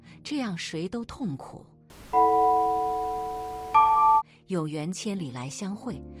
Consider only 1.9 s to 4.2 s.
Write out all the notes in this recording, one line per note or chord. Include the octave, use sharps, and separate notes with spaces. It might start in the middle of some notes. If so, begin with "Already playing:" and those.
E4 A4 D5 F#5 B5
A5 D6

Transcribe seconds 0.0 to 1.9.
这样谁都痛苦。